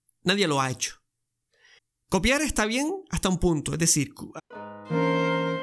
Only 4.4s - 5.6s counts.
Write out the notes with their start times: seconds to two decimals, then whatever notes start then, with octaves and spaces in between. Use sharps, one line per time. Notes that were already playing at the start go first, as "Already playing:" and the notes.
4.50 G#2 D#4 B4
4.90 E3 A#3 C#4 D4 A#4 C5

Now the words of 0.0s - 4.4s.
nadie lo ha hecho. Copiar está bien hasta un punto, es decir,